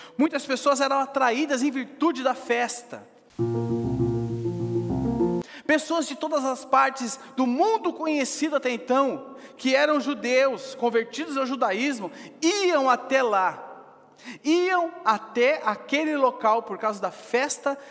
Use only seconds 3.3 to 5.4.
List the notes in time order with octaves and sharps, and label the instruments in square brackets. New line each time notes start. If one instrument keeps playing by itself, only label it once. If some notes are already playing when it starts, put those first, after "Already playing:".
[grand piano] A#2
A#3
A#2
C2
A#2
A#3
A#2
F3
A#2
F3
C2
A#3
F3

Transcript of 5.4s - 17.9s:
Pessoas de todas as partes do mundo conhecido até então, que eram judeus, convertidos ao judaísmo, iam até lá. Iam até aquele local por causa da festa